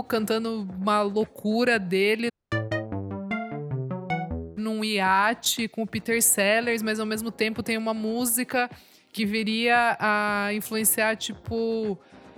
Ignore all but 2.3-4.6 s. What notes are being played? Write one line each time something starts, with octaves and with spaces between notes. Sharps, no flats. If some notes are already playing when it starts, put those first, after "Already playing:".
A2 D5
A2 D#5
G2
G3
A3 F5
D3
C3
F#3
E3 F#5
E2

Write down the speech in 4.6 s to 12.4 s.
num iate com o Peter Sellers, mas ao mesmo tempo tem uma música que viria a influenciar, tipo,